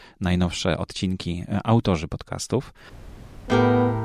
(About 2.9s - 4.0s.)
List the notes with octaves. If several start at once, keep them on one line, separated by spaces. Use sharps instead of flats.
A2 B3 G4 A#4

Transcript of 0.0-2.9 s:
najnowsze odcinki e, autorzy podcastów,